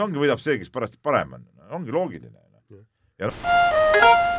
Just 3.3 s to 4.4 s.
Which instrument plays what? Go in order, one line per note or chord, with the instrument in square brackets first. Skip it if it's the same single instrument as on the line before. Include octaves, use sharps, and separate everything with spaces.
[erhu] F5
D#5
[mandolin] G#4
[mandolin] A#4 [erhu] F5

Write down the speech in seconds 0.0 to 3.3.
ongi, võidab see, kes parajasti parem on, ongi loogiline. ja